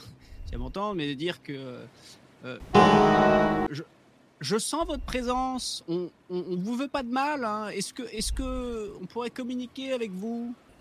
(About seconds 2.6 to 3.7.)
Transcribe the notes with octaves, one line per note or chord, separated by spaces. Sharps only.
A2 D3 D#3 G#3 D#4 E4 F#4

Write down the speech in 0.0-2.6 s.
si elle m'entend, mais de dire que